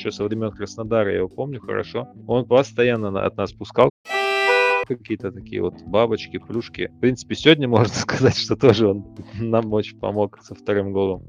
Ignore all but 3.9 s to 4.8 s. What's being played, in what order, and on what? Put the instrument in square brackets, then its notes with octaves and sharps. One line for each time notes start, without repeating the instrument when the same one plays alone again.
[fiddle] G4 E5
[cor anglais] B4